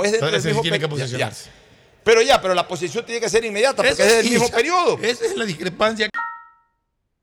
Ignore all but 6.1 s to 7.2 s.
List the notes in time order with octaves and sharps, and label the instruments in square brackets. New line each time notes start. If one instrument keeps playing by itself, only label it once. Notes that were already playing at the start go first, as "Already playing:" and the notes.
[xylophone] A#5 E6 F6 A#6